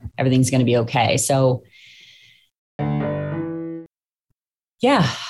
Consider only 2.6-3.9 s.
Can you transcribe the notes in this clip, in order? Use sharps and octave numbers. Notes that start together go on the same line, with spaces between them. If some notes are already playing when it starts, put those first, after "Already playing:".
D2
G1
E3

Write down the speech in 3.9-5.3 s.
yeah,